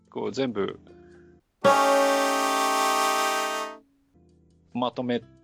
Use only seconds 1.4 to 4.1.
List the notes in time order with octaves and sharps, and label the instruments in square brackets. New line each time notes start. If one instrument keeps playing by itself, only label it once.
[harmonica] A3 D#4 G4 [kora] C#4